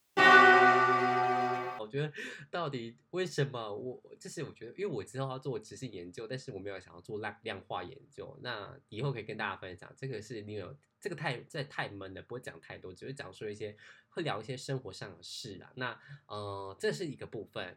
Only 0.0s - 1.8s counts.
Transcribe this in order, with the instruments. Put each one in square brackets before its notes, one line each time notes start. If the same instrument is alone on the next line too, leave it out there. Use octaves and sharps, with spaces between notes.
[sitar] B2 F#4 G4